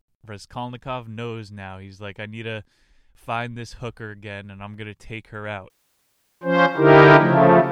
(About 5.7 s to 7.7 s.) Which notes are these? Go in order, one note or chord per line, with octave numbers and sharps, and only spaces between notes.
F3 C#4 C5
D3 D#4 E4 G4 A#4
C#3 F3 A3